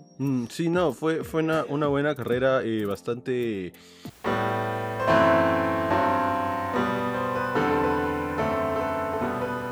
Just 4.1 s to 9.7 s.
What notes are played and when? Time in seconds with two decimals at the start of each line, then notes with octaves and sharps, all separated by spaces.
4.24 A2 G3 B3
5.00 C5
5.07 F#2 E3 A3 C4 B4
5.90 G2 F#3 C4
6.74 B2 G3 B3
7.14 C5
7.35 B4
7.55 E2 D3 G3 C4 A4
7.70 A4
7.84 B4
8.38 F#2 D3 A3 C4 A4
8.76 A4
8.79 B4
9.13 A4
9.21 B2 G3 B3 B4
9.41 B4